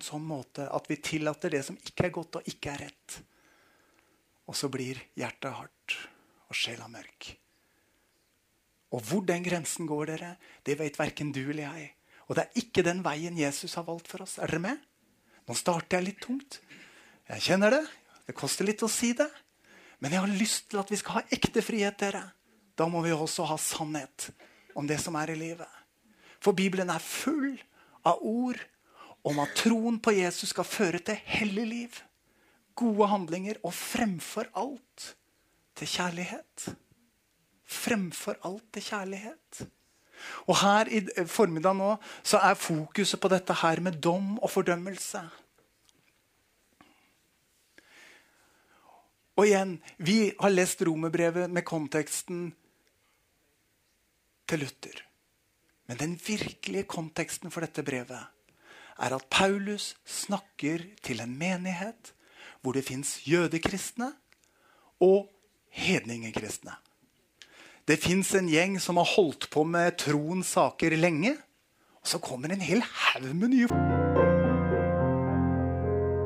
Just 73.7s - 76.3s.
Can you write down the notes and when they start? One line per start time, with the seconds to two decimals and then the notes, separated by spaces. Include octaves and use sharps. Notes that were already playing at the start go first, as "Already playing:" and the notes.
Already playing: F2 D3 F4
73.88 D3 B4
74.16 F3 C5
74.44 B3
74.71 F3
74.98 C3
75.27 F2
75.54 F2
75.82 G#3